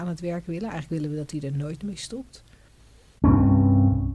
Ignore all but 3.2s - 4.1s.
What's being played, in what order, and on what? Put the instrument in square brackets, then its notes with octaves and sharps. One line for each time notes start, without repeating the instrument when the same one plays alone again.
[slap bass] C2 G2 C4 C#4